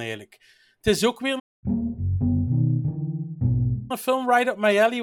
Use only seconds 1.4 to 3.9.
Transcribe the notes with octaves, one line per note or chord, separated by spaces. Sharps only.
D#1 A3 A#3
F#1
F#1 D3 B3
B2 D#3
D3 E3
A#1 G#2 B2